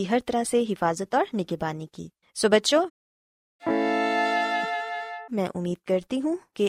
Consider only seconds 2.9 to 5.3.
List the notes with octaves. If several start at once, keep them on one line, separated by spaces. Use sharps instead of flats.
A3 C#4 E4 A4 F5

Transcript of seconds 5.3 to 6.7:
मैं उम्मीद करती हूँ कि